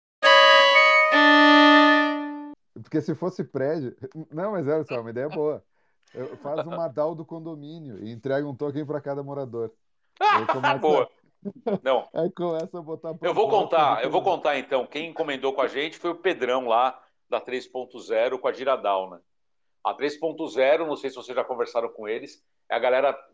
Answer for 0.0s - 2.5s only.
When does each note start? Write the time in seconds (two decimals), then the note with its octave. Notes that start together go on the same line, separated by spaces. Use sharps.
0.23 C#5 D#5 B5 G#6
0.75 D#5 C#7
1.12 D4 A6